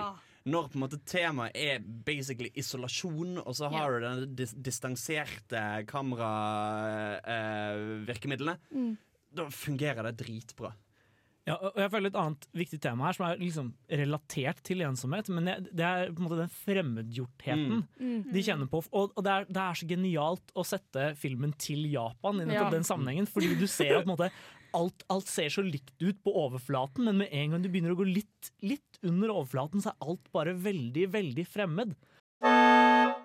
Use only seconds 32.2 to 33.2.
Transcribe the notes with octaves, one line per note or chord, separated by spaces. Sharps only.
B3 A4 C#5 D#5 A5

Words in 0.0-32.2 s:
Ja. Når på en måte temaet er basically isolasjon, og så har Ja. du de dis distanserte kameravirkemidlene, Mm. da fungerer det dritbra. Ja, og jeg føler Et annet viktig tema her som er liksom relatert til ensomhet, men det, er på en måte den fremmedgjortheten Mm. Mm. de kjenner på. Og, det, er, det er så genialt å sette filmen til Japan i nettopp Ja. den sammenhengen, fordi du ser at på en måte, alt, alt ser så likt ut på overflaten, men med en gang du begynner å gå litt, litt under overflaten, så er alt bare veldig, veldig fremmed.